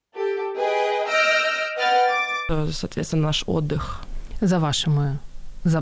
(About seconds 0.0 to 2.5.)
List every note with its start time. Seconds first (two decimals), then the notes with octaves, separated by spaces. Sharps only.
0.14 G4 A4
0.57 G#4 B4 D#5 G5
1.08 D#5 E6 F6 G6 A#6 D7
1.76 B4 D#5 F#5 G5 F6 A6
2.05 D6 A6